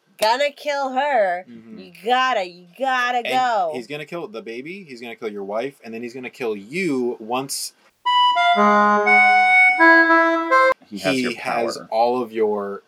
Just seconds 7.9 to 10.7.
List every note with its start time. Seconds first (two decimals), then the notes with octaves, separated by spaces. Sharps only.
8.06 B5
8.36 F5
8.56 G#3
9.06 F#5
9.79 E4
10.09 E4
10.51 C5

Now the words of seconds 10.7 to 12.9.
he has your has all of your.